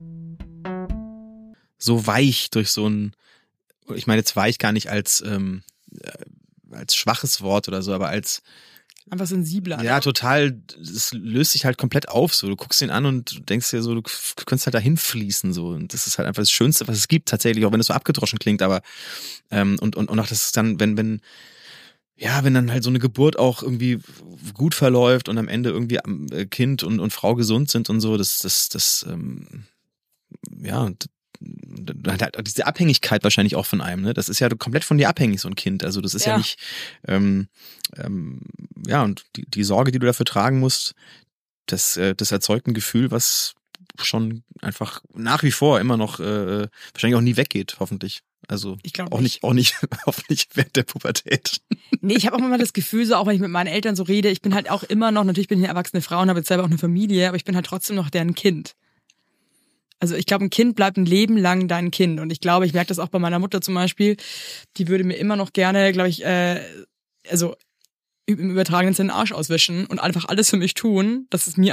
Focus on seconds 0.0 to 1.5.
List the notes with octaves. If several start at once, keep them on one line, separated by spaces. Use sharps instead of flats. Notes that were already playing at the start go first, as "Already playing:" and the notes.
Already playing: E3
E3
F#3
A3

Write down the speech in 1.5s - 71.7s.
so weich durch so ein ich meine jetzt weich gar nicht als ähm, äh, als schwaches Wort oder so, aber als Einfach sensibler. ja, ne? total. Es löst sich halt komplett auf. So, du guckst ihn an und denkst dir so, du könntest halt dahin fließen. So, und das ist halt einfach das Schönste, was es gibt, tatsächlich, auch wenn es so abgedroschen klingt. Aber ähm, und und und auch das ist dann, wenn wenn ja, wenn dann halt so eine Geburt auch irgendwie gut verläuft und am Ende irgendwie äh, Kind und und Frau gesund sind und so, das das das ähm, ja halt diese Abhängigkeit wahrscheinlich auch von einem, ne? Das ist ja komplett von dir abhängig, so ein Kind. Also das ist ja, Ja. nicht, ähm, ähm, ja, und die, die Sorge, die du dafür tragen musst, das, äh, das erzeugt ein Gefühl, was schon einfach nach wie vor immer noch äh, wahrscheinlich auch nie weggeht, hoffentlich. Also Ich auch nicht, auch nicht, hoffentlich während der Pubertät. Nee, ich habe auch immer das Gefühl, so auch wenn ich mit meinen Eltern so rede, ich bin halt auch immer noch, natürlich bin ich eine erwachsene Frau und habe jetzt selber auch eine Familie, aber ich bin halt trotzdem noch deren Kind. Also ich glaube, ein Kind bleibt ein Leben lang dein Kind. Und ich glaube, ich merke das auch bei meiner Mutter zum Beispiel, die würde mir immer noch gerne, glaube ich, äh, also im übertragenen Sinne den Arsch auswischen und einfach alles für mich tun, dass es mir